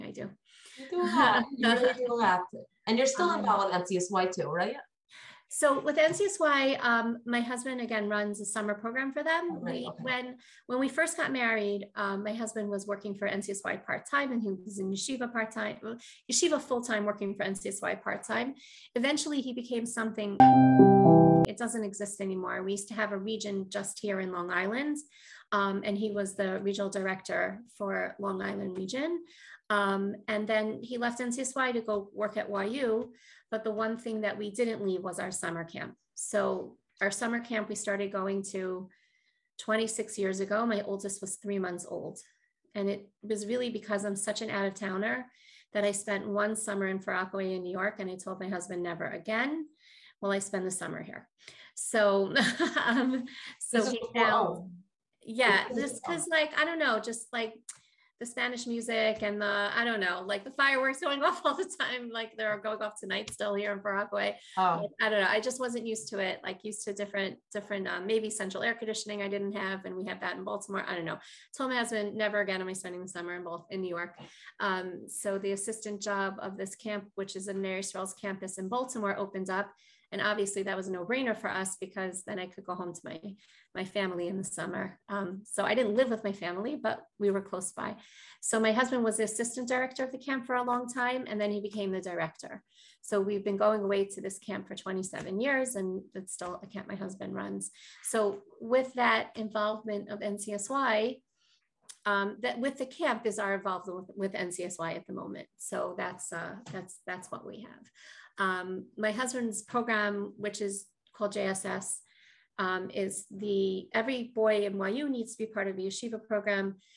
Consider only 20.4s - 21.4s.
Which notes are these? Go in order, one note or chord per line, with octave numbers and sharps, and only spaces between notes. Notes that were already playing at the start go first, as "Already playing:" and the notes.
Already playing: C3 G5
C3
G3
E3